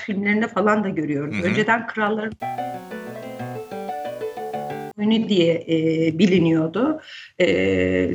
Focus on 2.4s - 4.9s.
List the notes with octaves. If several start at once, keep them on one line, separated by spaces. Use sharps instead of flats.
B2 E5 G5
C4 D5 F#5
F#3
A3 B4 D5
B2
C5 E5
C4
B2
A4
G3
D4 D5 F#5
B2 B4 D5
A4 B4 D5
D2 D5 F#5
D2 D5 F#5
D3 G4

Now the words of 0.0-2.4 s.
filmlerinde falan da görüyoruz. Hı hı. Önceden kralların